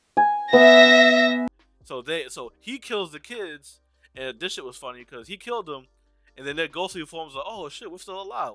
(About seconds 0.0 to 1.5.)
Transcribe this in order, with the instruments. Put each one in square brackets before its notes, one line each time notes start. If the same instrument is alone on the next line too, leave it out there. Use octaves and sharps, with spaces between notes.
[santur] G#5
[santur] B3 [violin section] E5 A#6